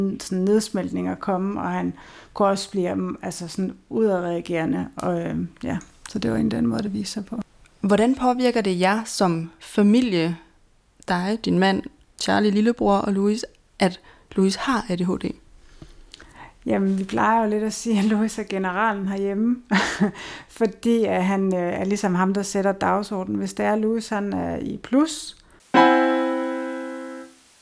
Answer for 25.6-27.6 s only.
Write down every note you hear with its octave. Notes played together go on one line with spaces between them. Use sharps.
C4 E4 C5 F#5 G#5 B5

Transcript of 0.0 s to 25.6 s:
sådan, nedsmeltninger komme, og han kunne også blive mm, altså, sådan udadreagerende. Og, øh, ja, så det var en den måde, det viser sig på. Hvordan påvirker det jer som familie, dig, din mand, Charlie, lillebror og Louis, at Louis har ADHD? Jamen, vi plejer jo lidt at sige, at Louis er generalen herhjemme, fordi at han øh, er ligesom ham, der sætter dagsordenen. Hvis det er, at Louis han er i plus